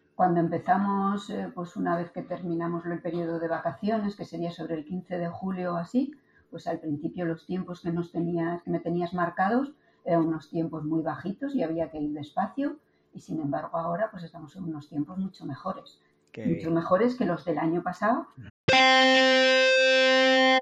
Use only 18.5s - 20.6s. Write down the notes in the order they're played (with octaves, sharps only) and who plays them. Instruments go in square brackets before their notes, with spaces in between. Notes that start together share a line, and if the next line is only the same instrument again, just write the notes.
[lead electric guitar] C5 G5